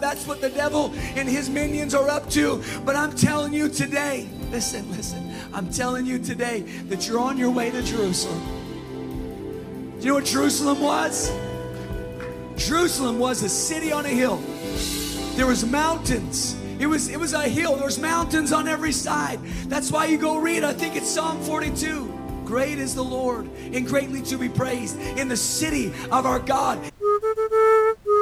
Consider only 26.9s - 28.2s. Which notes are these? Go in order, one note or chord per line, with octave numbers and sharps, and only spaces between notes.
G#4
A4
A4
A4
G#4